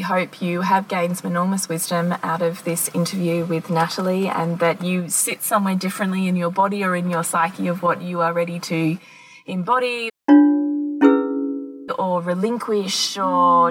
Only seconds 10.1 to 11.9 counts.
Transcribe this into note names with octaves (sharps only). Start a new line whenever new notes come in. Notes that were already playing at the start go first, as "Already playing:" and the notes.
D4 F4 C#5
C#4 E4 G#4 B4 E6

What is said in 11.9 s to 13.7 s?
or relinquish or